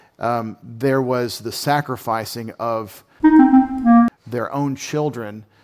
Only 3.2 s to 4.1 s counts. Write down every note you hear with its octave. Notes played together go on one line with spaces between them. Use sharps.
D#4
C4
C4
A#3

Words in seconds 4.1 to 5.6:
their own children